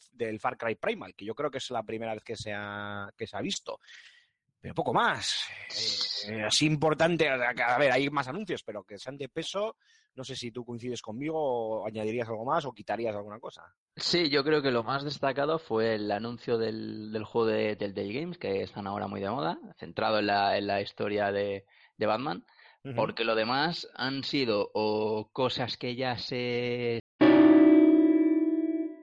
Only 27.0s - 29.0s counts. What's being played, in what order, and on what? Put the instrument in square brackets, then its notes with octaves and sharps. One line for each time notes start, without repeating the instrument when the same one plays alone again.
[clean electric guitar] C#4 D#4 E4 F#4 C#5 D5